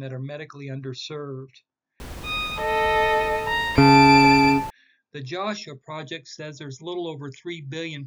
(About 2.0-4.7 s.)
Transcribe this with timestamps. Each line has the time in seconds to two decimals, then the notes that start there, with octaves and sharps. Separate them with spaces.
2.24 D#6
2.60 A4 D#5
3.47 A#5
3.78 C#3 A5 D7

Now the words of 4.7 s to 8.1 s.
The Joshua Project says there's a little over 3 billion